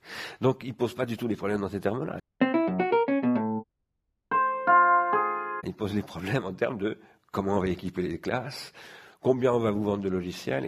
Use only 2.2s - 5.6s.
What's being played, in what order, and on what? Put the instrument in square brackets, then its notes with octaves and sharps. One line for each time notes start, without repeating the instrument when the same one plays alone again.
[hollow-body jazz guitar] C4
E4
F#2
F#4
A#4
C#4
B2
A2
[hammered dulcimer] C5
F4
G#4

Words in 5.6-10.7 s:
Ils posent les problèmes en termes de comment on va équiper les classes, combien on va vous vendre de logiciels.